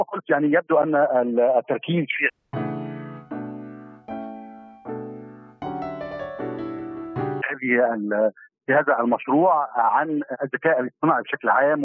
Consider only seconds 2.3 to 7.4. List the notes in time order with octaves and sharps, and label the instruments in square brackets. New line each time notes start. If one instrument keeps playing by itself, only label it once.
[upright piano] C#3 E3 A3 D4 [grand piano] F#5
[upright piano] B2 A3 D4
[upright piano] A3 C#4 E4 [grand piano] G5
[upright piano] B2 A3 D4 A4
[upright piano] D3 F#3 C#4 G4 [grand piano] F#5
[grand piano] E5
D5
D5
C#5
[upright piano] B2 G3 D4 F#4 A4 [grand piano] E4
[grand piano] E4
E4
E4
[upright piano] C#3 G3 D4 G4 [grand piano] F#4